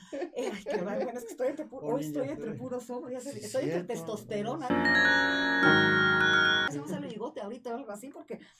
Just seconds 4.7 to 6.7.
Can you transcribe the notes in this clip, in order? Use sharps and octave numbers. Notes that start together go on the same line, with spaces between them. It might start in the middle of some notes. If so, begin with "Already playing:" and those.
Already playing: F#2 F3 A#3 D4
A#6
G#6
F#6
G#2 D#3 F#3 F6
F#6
F6
F#6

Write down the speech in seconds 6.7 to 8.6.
me sale bigote ahorita o algo así, porque